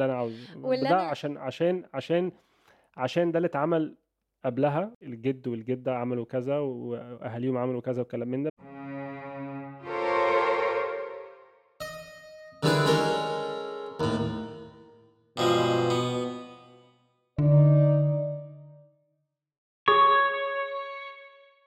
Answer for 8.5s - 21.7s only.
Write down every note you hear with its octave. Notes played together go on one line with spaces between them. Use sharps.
C#3
F4 G4 A4 A#4 C5 C#5
D#5
D3 D#3 G3 E4 G#4 B4
G#3 C#4 A4 A#4
D#2 A2
G2 B2 F3 G#3
B3
D3 D#4 D5
G#4 C#5 C#6